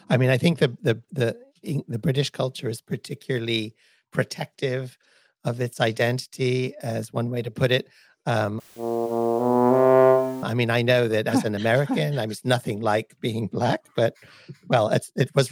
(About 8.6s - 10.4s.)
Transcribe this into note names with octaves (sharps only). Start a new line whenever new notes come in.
A#2
A#2
B2
C3